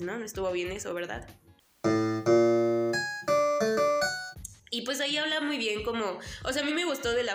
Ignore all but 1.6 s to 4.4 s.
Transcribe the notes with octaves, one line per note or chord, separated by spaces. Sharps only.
A2
A#2
G#5
D4
A3
D4
F#5